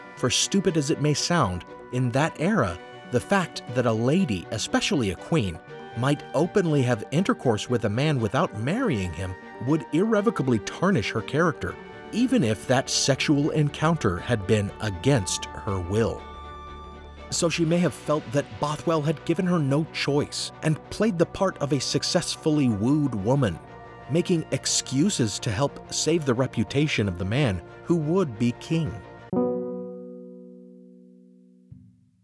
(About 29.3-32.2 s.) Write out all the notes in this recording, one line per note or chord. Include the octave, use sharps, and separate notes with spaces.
F#3 B3